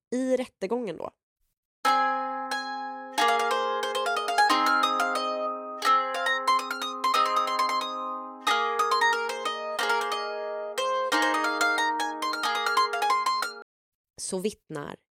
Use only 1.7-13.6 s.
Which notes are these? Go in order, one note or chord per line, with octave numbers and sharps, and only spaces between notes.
C4 D#4 G#4 G#5
G#5
A#3 D#4 G#4 F5
F5
F5
C5
C5
C5
F5
D#5
F5
G#5
C4 D#4 G#4 C6
F6
D#6
F5
D#5
C4 D#4 G#4
F5
A#5
C6
D#6
F6
D#6
C6
C4 D#4 G#4 D#6
C6
D#6
C6
C6
C6
D#6
A#3 D#4 G#4 D#6
D#6
C6
A#5
A#4
C5
D#5
A#3 D#4 G#4 C5
A#4
C5
D#5
C5
A#3 D#4 G#4 C5
C5
D#5
F5
F5
A#5
G#5
C6
F6
A#3 G#4 D#6
D#6
F6
C6
F5
G#5
C6
C6
F6